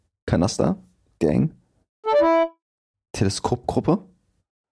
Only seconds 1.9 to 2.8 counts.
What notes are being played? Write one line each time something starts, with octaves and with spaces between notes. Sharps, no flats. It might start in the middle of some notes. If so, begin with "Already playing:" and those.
A4
D5
E4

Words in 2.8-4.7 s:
Teleskopgruppe